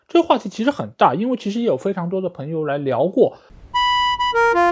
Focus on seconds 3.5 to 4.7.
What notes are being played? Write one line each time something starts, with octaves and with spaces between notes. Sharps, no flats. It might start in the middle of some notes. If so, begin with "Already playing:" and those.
B5
B5
A#4
F4